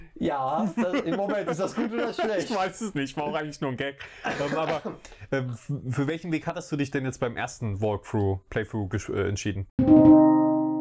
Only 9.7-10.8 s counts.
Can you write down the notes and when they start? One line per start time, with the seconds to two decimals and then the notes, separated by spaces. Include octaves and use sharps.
9.79 C4
9.88 D#4
9.96 C4
10.05 D#4